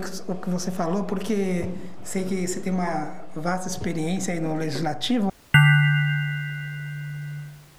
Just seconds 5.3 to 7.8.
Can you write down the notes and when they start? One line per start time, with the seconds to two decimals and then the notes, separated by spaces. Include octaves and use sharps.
5.54 D3 F#6 G6 B6 C7 F7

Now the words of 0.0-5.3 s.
o que você falou, porque sei que você tem uma vasta experiência aí no legislativo,